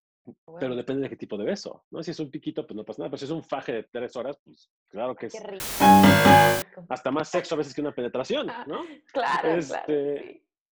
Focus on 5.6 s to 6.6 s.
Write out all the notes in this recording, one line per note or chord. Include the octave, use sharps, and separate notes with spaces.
G2 G#5
G#1
G#1 G#5